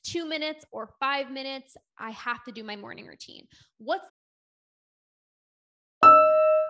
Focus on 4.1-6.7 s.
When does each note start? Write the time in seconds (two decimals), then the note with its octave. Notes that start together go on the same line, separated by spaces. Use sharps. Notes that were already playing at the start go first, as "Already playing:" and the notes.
6.03 D#5 E6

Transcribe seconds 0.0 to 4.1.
2 minutes or 5 minutes I have to do my morning routine. What's